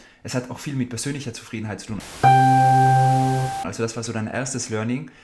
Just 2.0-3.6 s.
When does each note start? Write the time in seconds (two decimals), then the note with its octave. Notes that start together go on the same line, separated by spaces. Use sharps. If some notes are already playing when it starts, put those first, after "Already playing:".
2.23 C3 G5